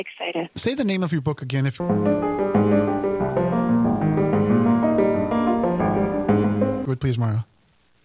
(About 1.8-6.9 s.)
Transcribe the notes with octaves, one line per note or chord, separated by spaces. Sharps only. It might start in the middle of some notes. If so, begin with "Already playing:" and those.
Already playing: F3
G#2
D4
G#4
G3
G#2
D4
G4
G3
C2
F3
A#3
A#2
G#1
D#3
G3
G#2
A#2
A#3
D#4
G3
G2
A#3
F4
F3
G#1
G3
D4
G#2
G#2
C4